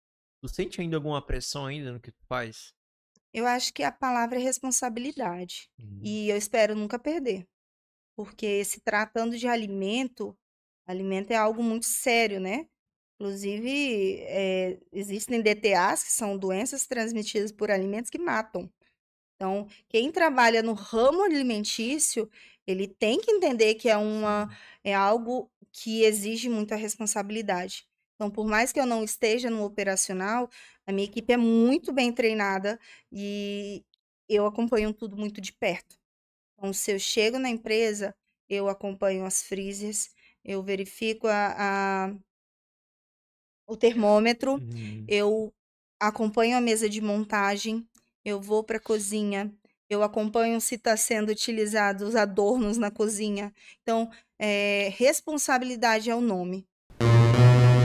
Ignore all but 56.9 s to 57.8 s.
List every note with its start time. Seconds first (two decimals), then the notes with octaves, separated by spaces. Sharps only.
57.01 A#2
57.34 B2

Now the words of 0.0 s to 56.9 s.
Tu sente ainda alguma pressão ainda no que tu faz? Eu acho que a palavra é responsabilidade. Hum. E eu espero nunca perder. Porque se tratando de alimento, alimento é algo muito sério, né? Inclusive, é, existem DTAs, que são doenças transmitidas por alimentos que matam. Então, quem trabalha no ramo alimentício, ele tem que entender que é uma é algo que exige muita responsabilidade. Então, por mais que eu não esteja no operacional, a minha equipe é muito bem treinada e eu acompanho tudo muito de perto. Então, se eu chego na empresa, eu acompanho as freezers, eu verifico a, a- o termômetro, Uhum. eu acompanho a mesa de montagem, eu vou para a cozinha, eu acompanho se está sendo utilizado os adornos na cozinha. Então, é, responsabilidade é o nome,